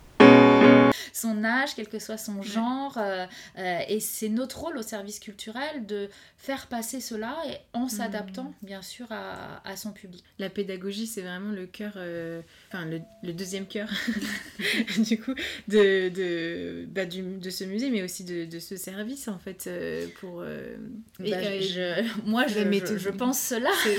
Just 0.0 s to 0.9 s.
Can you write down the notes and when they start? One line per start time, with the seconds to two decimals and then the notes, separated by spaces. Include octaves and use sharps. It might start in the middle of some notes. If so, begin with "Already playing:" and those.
0.20 B2 G#3 C#4
0.61 B2 G#3 C#4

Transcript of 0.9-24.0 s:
son âge, quel que soit son genre. Euh, euh, et c'est notre rôle au service culturel de faire passer cela et en s'adaptant, mmh. bien sûr, à, son public. La pédagogie, c'est vraiment le cœur, euh, enfin le, deuxième cœur, du coup, de, de, bah, de ce musée, mais aussi de, ce service, en fait, pour... Bah, moi, je, je, pense cela.